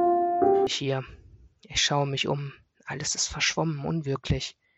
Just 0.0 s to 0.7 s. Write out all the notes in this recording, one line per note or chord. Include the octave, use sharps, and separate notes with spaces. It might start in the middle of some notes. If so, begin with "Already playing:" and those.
Already playing: F4
G4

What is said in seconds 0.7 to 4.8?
ich hier. Ich schaue mich um. Alles ist verschwommen, unwirklich.